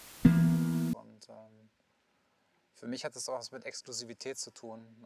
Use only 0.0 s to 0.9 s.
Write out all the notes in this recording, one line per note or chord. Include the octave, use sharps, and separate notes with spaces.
E3 A#3 B3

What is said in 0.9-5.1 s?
Und ähm, für mich hat das auch was mit Exklusivität zu tun.